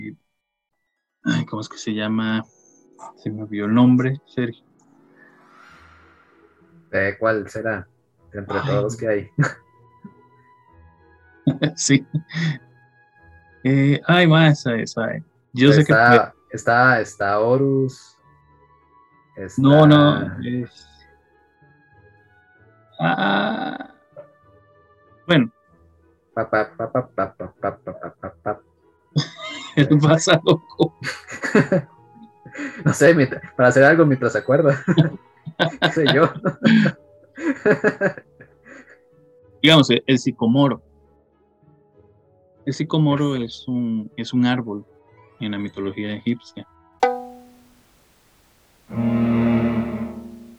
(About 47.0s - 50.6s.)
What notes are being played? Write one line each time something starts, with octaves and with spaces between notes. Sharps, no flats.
B3 G5
D#2 A#2 G#3 A3